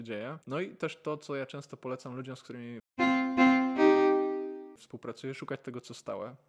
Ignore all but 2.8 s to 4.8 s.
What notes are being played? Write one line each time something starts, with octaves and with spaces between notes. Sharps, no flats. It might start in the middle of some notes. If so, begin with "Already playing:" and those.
C4 F4
C4 F4
D#4 G4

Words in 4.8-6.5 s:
współpracuję, szukać tego, co stałe.